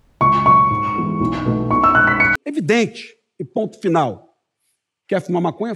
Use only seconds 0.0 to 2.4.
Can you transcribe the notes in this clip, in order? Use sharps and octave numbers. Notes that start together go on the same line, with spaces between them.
C#2 C#6
B2 F#3 C#6
G#2
E3 G#3 B3 E4
B1
B2 A3 D#4
B1 C#6
E6
B2 G#3 F#6
B6
C#7